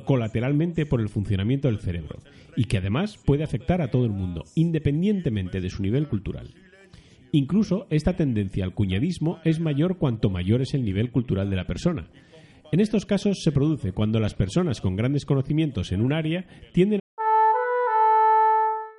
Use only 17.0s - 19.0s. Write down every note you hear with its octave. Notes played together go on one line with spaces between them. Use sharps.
A4
B4
A4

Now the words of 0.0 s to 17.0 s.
colateralmente por el funcionamiento del cerebro y que además puede afectar a todo el mundo, independientemente de su nivel cultural? Incluso esta tendencia al cuñadismo es mayor cuanto mayor es el nivel cultural de la persona. En estos casos se produce cuando las personas con grandes conocimientos en un área tienden